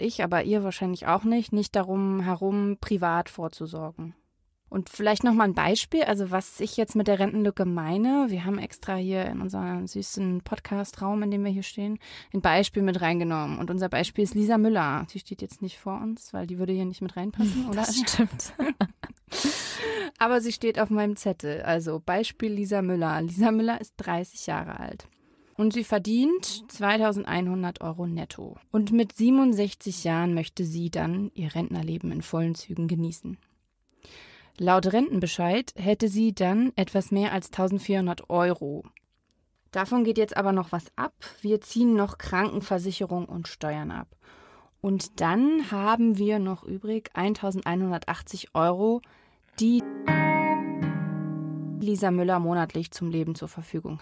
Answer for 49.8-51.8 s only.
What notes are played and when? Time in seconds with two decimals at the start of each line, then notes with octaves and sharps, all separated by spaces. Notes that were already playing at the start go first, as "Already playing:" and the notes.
Already playing: G#3 C#4 G4 A#4
50.07 D#3 G3 C#4 D#4
50.82 D#3 G3 C#4